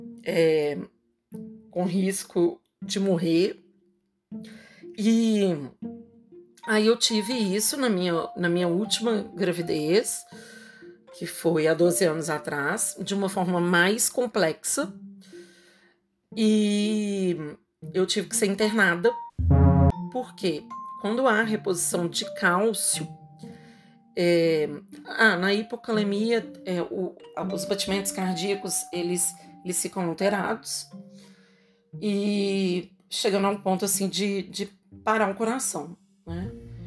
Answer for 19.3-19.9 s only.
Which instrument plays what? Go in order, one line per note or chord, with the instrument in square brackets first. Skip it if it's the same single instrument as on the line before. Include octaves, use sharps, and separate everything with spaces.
[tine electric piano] E2
[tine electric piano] F2 [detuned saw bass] C#3